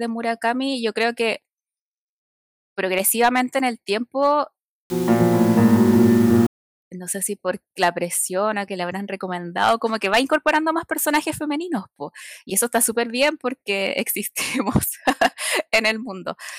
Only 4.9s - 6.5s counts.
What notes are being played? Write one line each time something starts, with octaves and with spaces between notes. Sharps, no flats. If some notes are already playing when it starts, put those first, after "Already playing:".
Already playing: B2 F3
A#2
F3
A2
G#2 A#3
F#2
F#2 A#2
A#2